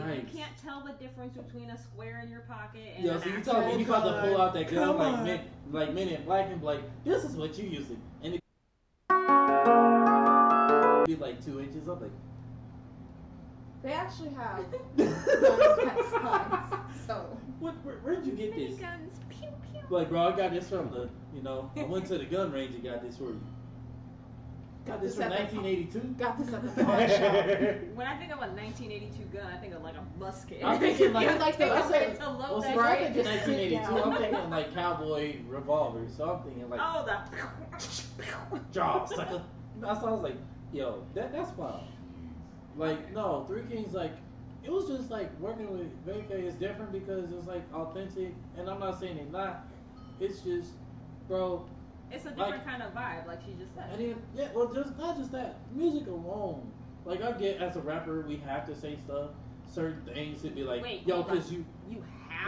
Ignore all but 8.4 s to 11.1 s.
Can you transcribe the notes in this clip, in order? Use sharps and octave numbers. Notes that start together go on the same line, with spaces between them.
F#4
C#4
C#3
A#3
G#4
D5
E5
D3
B4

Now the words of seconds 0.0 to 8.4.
Yikes. You can't tell the difference between a square in your pocket and Yo, an so you actual tell me he about to pull out that gun Come like on. men, like men in black and be like, this is what you using, and it'd